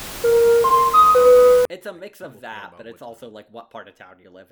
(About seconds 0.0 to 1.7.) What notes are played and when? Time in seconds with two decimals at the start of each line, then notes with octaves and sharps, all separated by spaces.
0.24 A#4
0.64 C6
0.93 D#6
1.15 B4